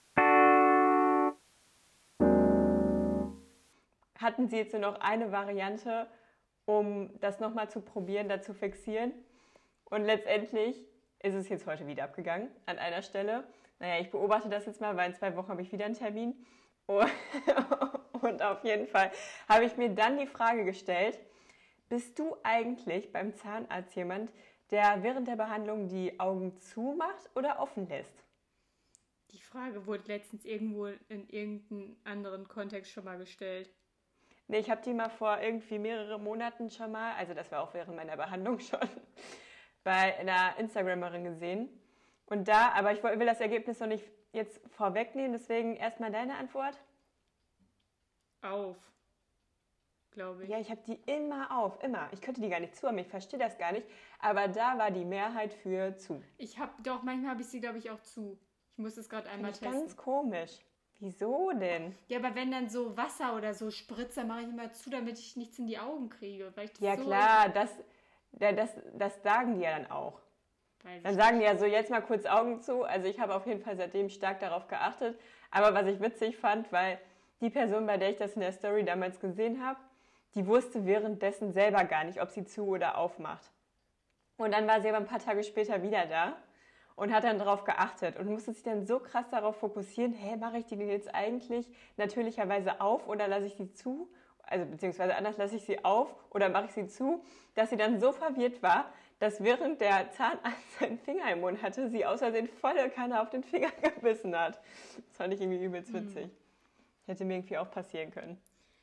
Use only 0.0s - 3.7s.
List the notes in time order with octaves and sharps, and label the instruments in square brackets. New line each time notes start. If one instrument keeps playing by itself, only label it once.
[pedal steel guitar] D4 F#4 A4
[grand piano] D#2 F#3 G#3 C4 D4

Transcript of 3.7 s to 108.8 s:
hatten sie jetzt nur noch eine Variante, um das nochmal zu probieren, da zu fixieren. Und letztendlich ist es jetzt heute wieder abgegangen an einer Stelle. Naja, ich beobachte das jetzt mal, weil in zwei Wochen habe ich wieder einen Termin. Und auf jeden Fall habe ich mir dann die Frage gestellt, bist du eigentlich beim Zahnarzt jemand, der während der Behandlung die Augen zumacht oder offen lässt? Die Frage wurde letztens irgendwo in irgendeinem anderen Kontext schon mal gestellt. Nee, ich habe die mal vor irgendwie mehrere Monaten schon mal, also das war auch während meiner Behandlung schon, bei einer Instagramerin gesehen. Und da, aber ich will das Ergebnis noch nicht jetzt vorwegnehmen, deswegen erstmal deine Antwort. Auf, glaube ich. Ja, ich habe die immer auf, immer. Ich könnte die gar nicht zu haben, ich verstehe das gar nicht. Aber da war die Mehrheit für zu. Ich habe doch, manchmal habe ich sie, glaube ich, auch zu. Ich muss es gerade einmal Finde ich testen. ganz komisch. Wieso denn? Ja, aber wenn dann so Wasser oder so spritzt, dann mache ich immer zu, damit ich nichts in die Augen kriege. Ja so klar, das, das, das sagen die ja dann auch. Weiß Dann sagen die ja so, jetzt mal kurz Augen zu. Also ich habe auf jeden Fall seitdem stark darauf geachtet. Aber was ich witzig fand, weil die Person, bei der ich das in der Story damals gesehen habe, die wusste währenddessen selber gar nicht, ob sie zu oder aufmacht. Und dann war sie aber ein paar Tage später wieder da und hat dann darauf geachtet und musste sich dann so krass darauf fokussieren, hä, mache ich die denn jetzt eigentlich natürlicherweise auf oder lasse ich die zu? also beziehungsweise anders lasse ich sie auf oder mache ich sie zu, dass sie dann so verwirrt war, dass während der Zahnarzt seinen Finger im Mund hatte, sie aus Versehen volle Kanne auf den Finger gebissen hat. Das fand ich irgendwie übelst witzig. Hätte mir irgendwie auch passieren können.